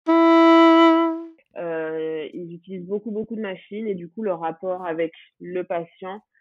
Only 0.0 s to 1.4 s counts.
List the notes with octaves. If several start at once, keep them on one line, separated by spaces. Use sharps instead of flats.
E4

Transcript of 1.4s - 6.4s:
euh, ils utilisent beaucoup beaucoup de machines et du coup le rapport avec le patient